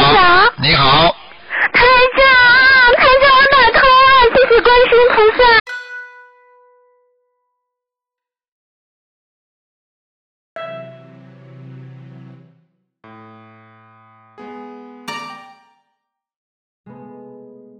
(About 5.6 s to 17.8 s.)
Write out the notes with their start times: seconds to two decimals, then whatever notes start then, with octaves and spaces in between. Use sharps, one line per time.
5.67 B4 F#6
10.56 C3 E3 F#3 E5
13.04 A2
14.38 G#3 B3 G#4
15.08 D5 A#5
15.30 G5
16.86 G#3 A3 B3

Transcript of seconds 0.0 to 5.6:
台长你好。谢谢观世菩萨，